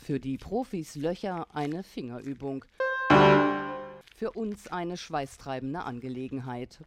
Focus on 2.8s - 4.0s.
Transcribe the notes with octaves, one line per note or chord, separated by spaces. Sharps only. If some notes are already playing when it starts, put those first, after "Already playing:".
Already playing: C5
D2 D3 G3